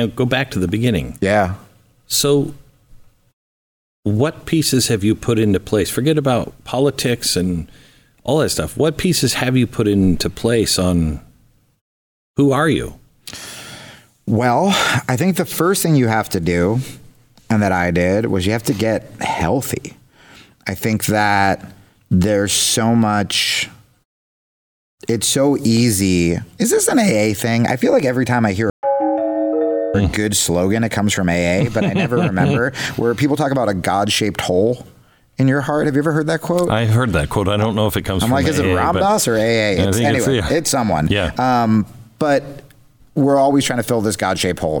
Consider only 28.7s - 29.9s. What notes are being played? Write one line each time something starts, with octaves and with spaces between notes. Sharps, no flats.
C#5 G#5
D#4 G5
C#5 E5
D#4 E5
A#4
E5
C#5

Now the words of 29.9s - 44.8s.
a good slogan, it comes from AA, but I never remember where people talk about a God shaped hole in your heart. Have you ever heard that quote? I heard that quote. I don't know if it comes from. I'm from like, is it Ram Dass or AA? It's, think it's- anyway, yeah. it's someone. Yeah. Um, but we're always trying to fill this God-shaped hole,